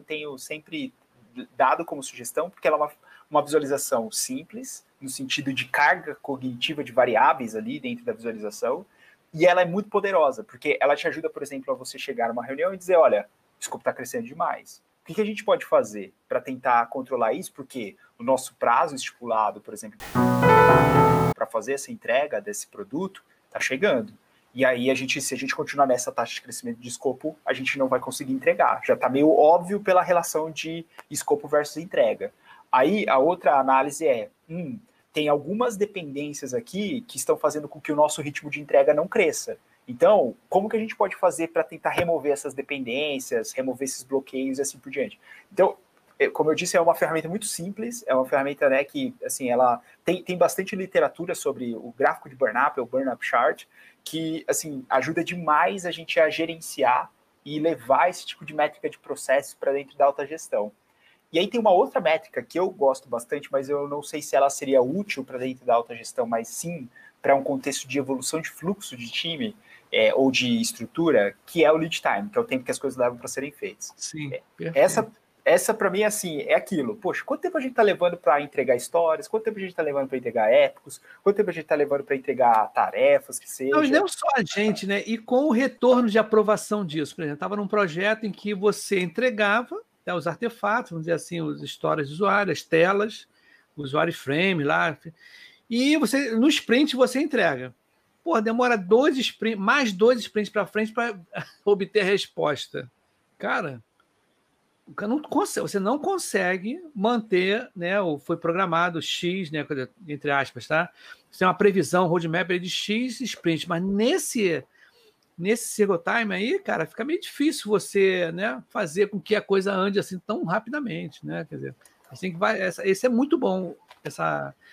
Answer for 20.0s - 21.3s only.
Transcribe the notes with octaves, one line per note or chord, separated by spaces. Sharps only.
B2 F#3 B3
E1 B4
A4
B4
D2 C3
E1 A4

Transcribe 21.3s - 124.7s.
para fazer essa entrega desse produto está chegando. E aí a gente, se a gente continuar nessa taxa de crescimento de escopo, a gente não vai conseguir entregar. Já está meio óbvio pela relação de escopo versus entrega. Aí a outra análise é, hum, tem algumas dependências aqui que estão fazendo com que o nosso ritmo de entrega não cresça. Então, como que a gente pode fazer para tentar remover essas dependências, remover esses bloqueios e assim por diante? Então, como eu disse, é uma ferramenta muito simples, é uma ferramenta né, que assim, ela tem, tem bastante literatura sobre o gráfico de burn-up, o burn-up chart, que assim, ajuda demais a gente a gerenciar e levar esse tipo de métrica de processo para dentro da alta gestão. E aí tem uma outra métrica que eu gosto bastante, mas eu não sei se ela seria útil para dentro da alta gestão, mas sim para um contexto de evolução de fluxo de time é, ou de estrutura, que é o lead time, que é o tempo que as coisas levam para serem feitas. Sim. É, essa essa para mim assim é aquilo. Poxa, quanto tempo a gente está levando para entregar histórias? Quanto tempo a gente está levando para entregar épicos? Quanto tempo a gente está levando para entregar tarefas que seja? Não, e não só a gente, né? E com o retorno de aprovação disso, por exemplo, estava num projeto em que você entregava né, os artefatos, vamos dizer assim, as histórias de usuário, as telas, o usuário frame lá, e você no sprint você entrega. Pô, demora dois sprints, mais dois sprints para frente para obter a resposta. Cara, não você não consegue manter, né? O foi programado X, né? Entre aspas, tá? Você tem uma previsão, roadmap de X sprint, mas nesse nesse single time aí, cara, fica meio difícil você, né, fazer com que a coisa ande assim tão rapidamente, né? Quer dizer, assim que vai, essa, esse é muito bom essa